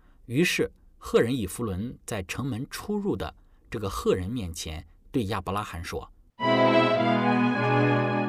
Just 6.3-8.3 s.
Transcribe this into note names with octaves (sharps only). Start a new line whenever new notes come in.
B2 G#3 C4 E4 B5
E5
B2 G#3 B3 F5
G#5
B2 G#3 D4